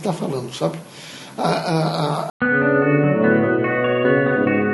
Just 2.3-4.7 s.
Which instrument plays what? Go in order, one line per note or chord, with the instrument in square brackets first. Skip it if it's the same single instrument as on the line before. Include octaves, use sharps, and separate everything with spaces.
[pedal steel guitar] B3
[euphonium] C#3
[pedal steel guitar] D4
[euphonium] D3 [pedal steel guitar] F#4
[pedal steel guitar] F#3
[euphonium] A2
[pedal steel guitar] B3
[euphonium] B2 [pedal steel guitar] B3
[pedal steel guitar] F#4
C#5
[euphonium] C#3 [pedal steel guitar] B3
[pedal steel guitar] B3
[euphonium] G#2
[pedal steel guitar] F#4